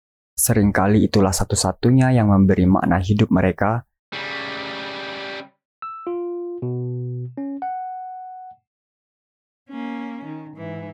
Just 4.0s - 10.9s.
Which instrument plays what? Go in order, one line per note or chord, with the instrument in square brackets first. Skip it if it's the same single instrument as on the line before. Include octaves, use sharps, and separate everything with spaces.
[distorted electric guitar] C#3 G3
[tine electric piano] E6
F4
B2
C#4
F#5
[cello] A#3 C#4
D#3
G#2 E3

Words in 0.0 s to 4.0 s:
Seringkali itulah satu-satunya yang memberi makna hidup mereka